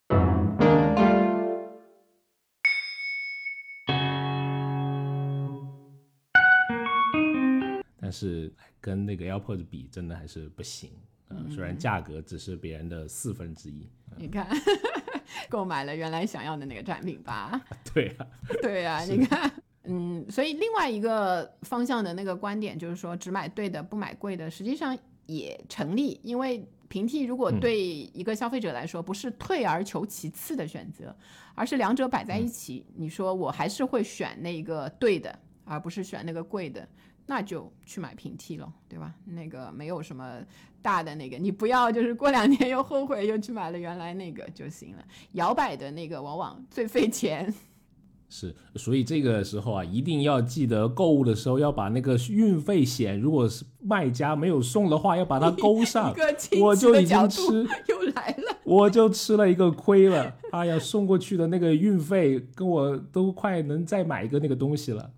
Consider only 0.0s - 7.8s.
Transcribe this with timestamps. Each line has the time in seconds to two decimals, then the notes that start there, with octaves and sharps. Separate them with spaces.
0.10 F2 G#2 C#3 E3 F#3
0.59 D#2 C#3 G#3 A#3 D4
0.97 G3 A3 F4
2.65 C#7
3.89 C#3 F#4
6.35 F#5
6.70 A#3
6.86 C#6
7.14 D#4
7.34 C4
7.62 G4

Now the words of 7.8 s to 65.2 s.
但是哎跟那个 AirPods 比，真的还是不行。嗯，虽然价格只是别人的四分之一。你看，购买了原来想要的那个产品吧？对啊，对啊，你看，嗯，所以另外一个方向的那个观点就是说，只买对的，不买贵的，实际上也成立，因为平替如果对一个消费者来说不是退而求其次的选择，而是两者摆在一起，你说我还是会选那个对的，而不是选那个贵的。那就去买平替了，对吧？那个没有什么大的那个，你不要就是过两天又后悔又去买了原来那个就行了。摇摆的那个往往最费钱。是，所以这个时候啊，一定要记得购物的时候要把那个运费险，如果是卖家没有送的话，要把它勾上我就已经吃，又来了。我就吃了一个亏了。哎呀，送过去的那个运费跟我都快能再买一个那个东西了。